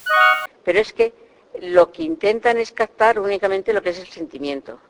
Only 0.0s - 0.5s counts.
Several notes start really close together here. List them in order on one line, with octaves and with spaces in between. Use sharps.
F#6 D#5 C#6 F#5 F6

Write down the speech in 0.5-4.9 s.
Pero es que lo que intentan es captar únicamente lo que es el sentimiento.